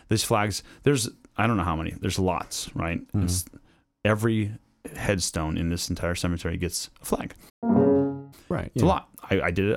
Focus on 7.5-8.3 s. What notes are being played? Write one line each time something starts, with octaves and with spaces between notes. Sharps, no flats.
A#3
G2
C#3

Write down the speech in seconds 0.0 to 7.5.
These flags, there's I don't know how many. There's lots, right? Mm-hmm. It's, every headstone in this entire cemetery gets a flag.